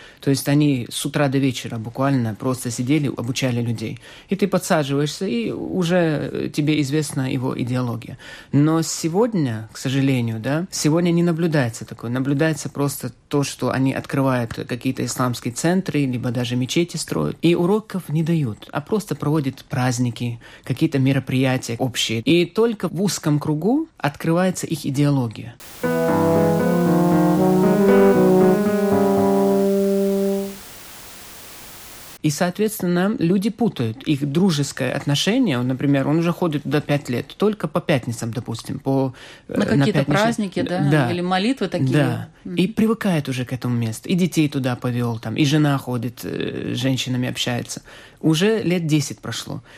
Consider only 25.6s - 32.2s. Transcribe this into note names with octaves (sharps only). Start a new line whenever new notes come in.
E3 B3
G2
G#3
F3 B3
D#3
D#3
D#3 F#3
G#3
G3
B3
D#3 F#3
G#3
G3
G#3
C#3
C#3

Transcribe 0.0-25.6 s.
То есть они с утра до вечера буквально просто сидели, обучали людей. И ты подсаживаешься, и уже тебе известна его идеология. Но сегодня, к сожалению, да, сегодня не наблюдается такое. Наблюдается просто то, что они открывают какие-то исламские центры, либо даже мечети строят, и уроков не дают, а просто проводят праздники, какие-то мероприятия общие. И только в узком кругу открывается их идеология.